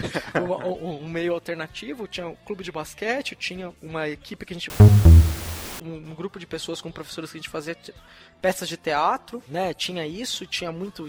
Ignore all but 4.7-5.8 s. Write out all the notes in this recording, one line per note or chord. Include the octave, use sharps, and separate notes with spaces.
G#2
E2